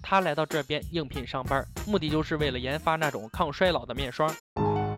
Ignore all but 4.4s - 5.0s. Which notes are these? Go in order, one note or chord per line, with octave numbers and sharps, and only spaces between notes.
G#1 G#2 D#3 A5
G#5
F#5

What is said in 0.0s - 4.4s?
他来到这边应聘上班，目的就是为了研发那种抗衰老的面霜。